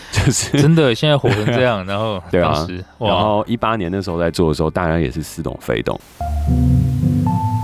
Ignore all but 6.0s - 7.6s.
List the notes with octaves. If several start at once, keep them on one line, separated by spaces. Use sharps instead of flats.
D2 F5
C3 F3 B3
G2
D3 F3 B3
A2 A5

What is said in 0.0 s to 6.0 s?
就是真的，现在火成这样。然后 对啊，然后一八年那时候在做的时候，大家也是似懂非懂。